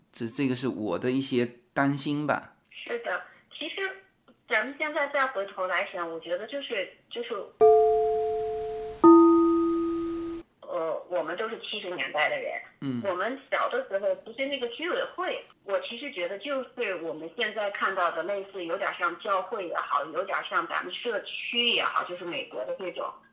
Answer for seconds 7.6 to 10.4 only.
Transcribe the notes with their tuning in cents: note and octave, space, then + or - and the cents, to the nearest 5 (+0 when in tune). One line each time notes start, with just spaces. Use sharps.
A4 -20 F5 +0
E4 +25 D#6 +0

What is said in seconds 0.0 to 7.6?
这这个是我的一些担心吧。是的，其实咱们现在再回头来想，我觉得就是就是。